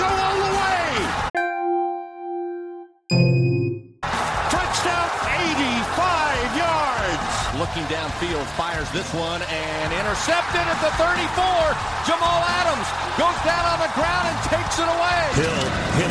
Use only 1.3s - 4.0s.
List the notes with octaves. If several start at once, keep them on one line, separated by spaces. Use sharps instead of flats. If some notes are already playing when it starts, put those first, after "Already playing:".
F4 G5
A1 C3 F3 D#7